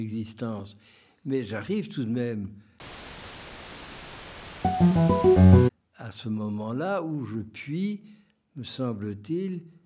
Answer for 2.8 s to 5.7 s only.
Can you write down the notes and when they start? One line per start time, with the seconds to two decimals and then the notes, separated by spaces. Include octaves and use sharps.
4.65 F#5
4.80 F3
4.95 E3
5.09 B4
5.24 F#4
5.36 F#2
5.52 B2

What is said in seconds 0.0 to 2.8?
existence, mais j'arrive tout de même